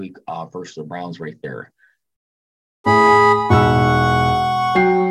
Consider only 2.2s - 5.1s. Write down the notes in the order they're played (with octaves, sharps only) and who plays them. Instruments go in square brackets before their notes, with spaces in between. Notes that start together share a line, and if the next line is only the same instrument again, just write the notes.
[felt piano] A2 [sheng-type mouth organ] G#4 B5
[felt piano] G#5
[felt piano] E1 D#4 E6 [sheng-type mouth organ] F#5 C#6
[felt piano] F#3 G5 C7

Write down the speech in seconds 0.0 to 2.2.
week uh, versus the Browns right there.